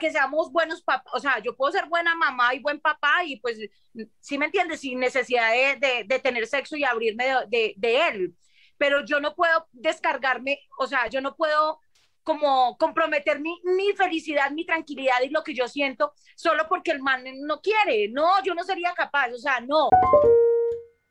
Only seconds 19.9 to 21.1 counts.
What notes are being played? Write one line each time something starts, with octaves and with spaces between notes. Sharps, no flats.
F#5
C6
D5
A#4